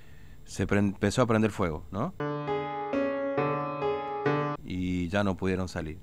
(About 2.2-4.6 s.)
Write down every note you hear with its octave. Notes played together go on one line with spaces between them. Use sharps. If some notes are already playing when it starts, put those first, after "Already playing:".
Already playing: D3
G#4
C#4
D3
G#4
D3